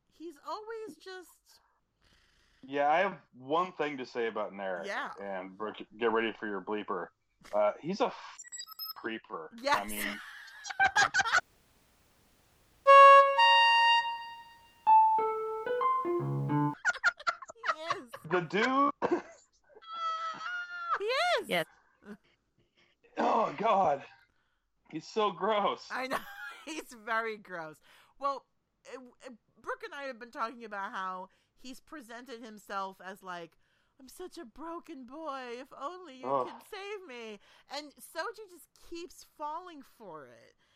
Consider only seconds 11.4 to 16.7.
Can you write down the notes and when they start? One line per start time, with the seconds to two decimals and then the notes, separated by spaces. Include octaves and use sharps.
12.87 C#5
13.38 A#5
14.87 A5
15.18 A4
15.66 B4
15.81 C6
16.05 F4
16.19 C#2
16.49 D3